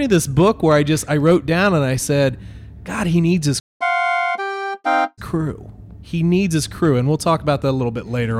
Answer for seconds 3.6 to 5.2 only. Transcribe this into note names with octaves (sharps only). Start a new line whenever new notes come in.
F5 F#5 C6
G4 G5
C4 D#4 F5 G5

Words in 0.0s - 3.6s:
of this book where I just I wrote down and I said, God, he needs his